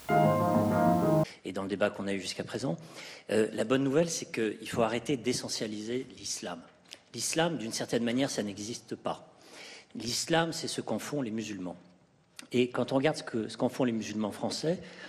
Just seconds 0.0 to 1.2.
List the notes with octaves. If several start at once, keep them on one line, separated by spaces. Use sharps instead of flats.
D#3 G#3 D#4 F5
G#2 C5
F3 A#3 D#4
G#2
F3 A#3 D#4
F2
D#3 G#3 D#4